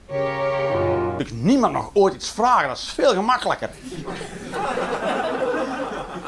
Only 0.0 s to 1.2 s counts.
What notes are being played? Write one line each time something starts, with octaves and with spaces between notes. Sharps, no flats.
C#3 G4 A#4 C#5
F#2 A#2 D#4 F4 F#4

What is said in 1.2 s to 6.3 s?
ik niemand nog ooit iets vragen. Dat is veel gemakkelijker.